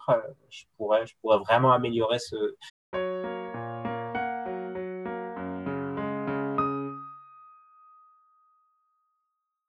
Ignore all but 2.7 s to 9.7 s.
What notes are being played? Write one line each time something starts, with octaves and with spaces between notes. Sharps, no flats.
F#3 C#5
A#3
A#2
A#3
A#3 F#5
F#3
F#3
A#3
F#2
C#3
G#3
C#3
C#3 D#6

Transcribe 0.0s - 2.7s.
Euh, je pourrais, je pourrais vraiment améliorer ce,